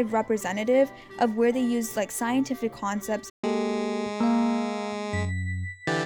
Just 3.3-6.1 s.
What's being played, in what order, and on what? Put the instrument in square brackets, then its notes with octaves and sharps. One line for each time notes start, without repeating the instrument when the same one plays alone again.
[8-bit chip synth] G#3 [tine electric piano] A#3 G4 A4
[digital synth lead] A#3 [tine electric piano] F5 E6
[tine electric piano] F#2 [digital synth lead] B6
[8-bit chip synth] D3 E3 G4 [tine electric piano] G5 A6